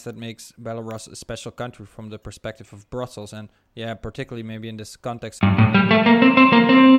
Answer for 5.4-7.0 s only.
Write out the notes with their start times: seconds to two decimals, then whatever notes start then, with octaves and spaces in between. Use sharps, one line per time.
5.43 G2
5.58 A2
5.74 G3
5.91 A3
6.06 A#3
6.22 C4
6.37 C4
6.53 A#3
6.69 C4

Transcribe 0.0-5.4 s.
that makes Belarus a special country from the perspective of Brussels? And yeah, particularly maybe in this context